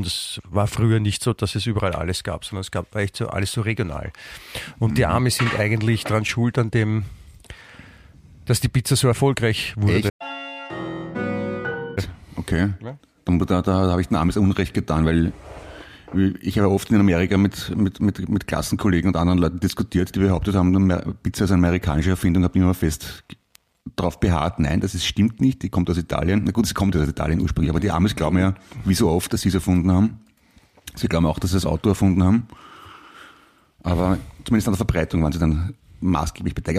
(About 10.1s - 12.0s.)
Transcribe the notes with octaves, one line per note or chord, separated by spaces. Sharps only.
C#4 F5 A5
E1 B1 E3 F#3 F4 D#5
G#2 F#3 B3
C3 A#4 F#6